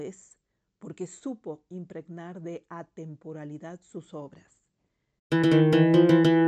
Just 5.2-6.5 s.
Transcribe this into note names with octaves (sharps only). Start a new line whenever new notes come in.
E3
E3
D#3
E3
F3
E3
E3